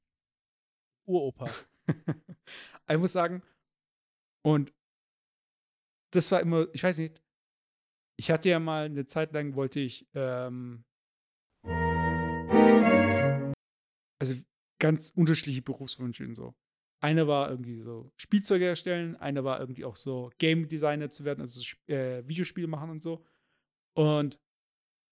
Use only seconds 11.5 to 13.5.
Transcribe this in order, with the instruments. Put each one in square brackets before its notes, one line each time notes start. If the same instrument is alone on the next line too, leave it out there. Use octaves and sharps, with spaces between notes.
[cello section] E2 A#4
A3 B3 D#4 G4 A#4
G2 A#3 C#5 F5
C#3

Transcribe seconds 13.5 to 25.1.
also ganz unterschiedliche Berufswünsche und so. Einer war irgendwie so Spielzeuge herstellen, einer war irgendwie auch so Game Designer zu werden, also äh, Videospiele machen und so. Und